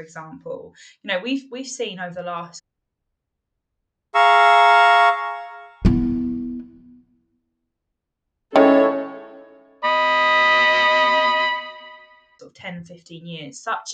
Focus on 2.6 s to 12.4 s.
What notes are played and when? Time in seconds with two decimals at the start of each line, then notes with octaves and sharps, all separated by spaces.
4.15 G#4 F5 A#5 C#6 E6
5.85 B3 E4
8.56 A2 D#3 G#3 C#4 A4 C#5
9.84 D#5 B5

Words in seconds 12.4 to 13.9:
sort of 10, 15 years such